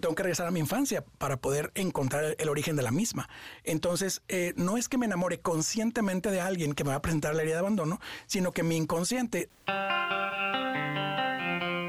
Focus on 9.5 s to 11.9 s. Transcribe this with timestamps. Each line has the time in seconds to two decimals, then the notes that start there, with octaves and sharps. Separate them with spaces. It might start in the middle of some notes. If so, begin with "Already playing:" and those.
9.68 G3
9.90 F4
10.11 G3
10.32 G3
10.54 C4
10.75 D3
10.96 G3
11.18 C4
11.39 F3
11.61 F3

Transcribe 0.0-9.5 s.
tengo que regresar a mi infancia para poder encontrar el, origen de la misma. Entonces, eh, no es que me enamore conscientemente de alguien que me va a presentar la herida de abandono, sino que mi inconsciente,